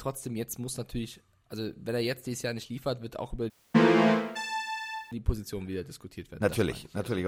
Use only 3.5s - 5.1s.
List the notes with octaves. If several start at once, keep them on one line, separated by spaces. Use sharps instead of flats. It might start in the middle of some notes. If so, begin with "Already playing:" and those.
E3 F3 A3 A#3
A5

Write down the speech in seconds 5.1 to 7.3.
die Position wieder diskutiert werden. Natürlich, natürlich.